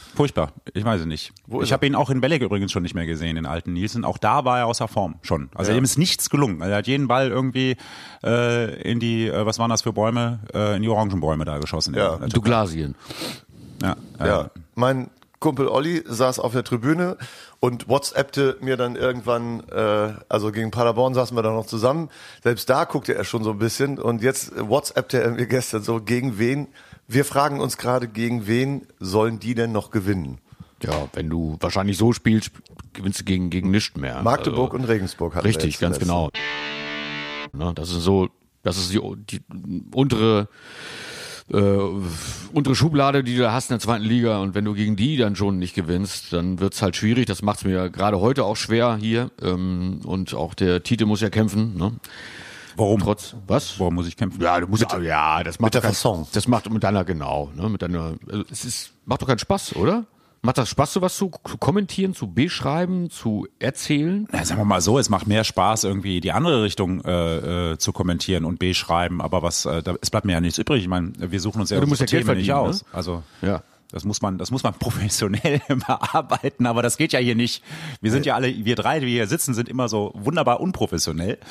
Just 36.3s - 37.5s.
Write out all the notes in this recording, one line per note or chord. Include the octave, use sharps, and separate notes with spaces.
D3 A3